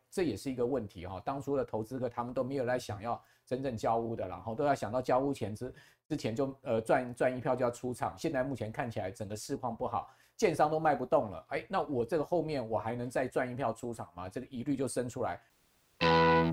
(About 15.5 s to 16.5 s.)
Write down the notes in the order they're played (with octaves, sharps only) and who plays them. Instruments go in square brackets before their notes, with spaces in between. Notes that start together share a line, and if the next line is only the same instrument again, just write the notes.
[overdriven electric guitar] E2 [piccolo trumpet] B4